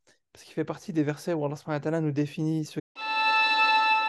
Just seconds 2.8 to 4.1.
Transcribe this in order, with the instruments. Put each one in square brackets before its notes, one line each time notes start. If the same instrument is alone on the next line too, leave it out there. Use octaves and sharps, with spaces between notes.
[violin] A5 E6